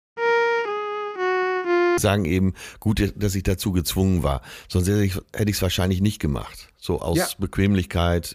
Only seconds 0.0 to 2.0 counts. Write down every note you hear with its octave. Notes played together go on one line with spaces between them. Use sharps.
A#4
G#4
F#4
F4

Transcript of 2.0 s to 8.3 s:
sagen eben gut, dass ich dazu gezwungen war. Sonst hätte ich hätte ich es wahrscheinlich nicht gemacht. So aus Ja. Bequemlichkeit.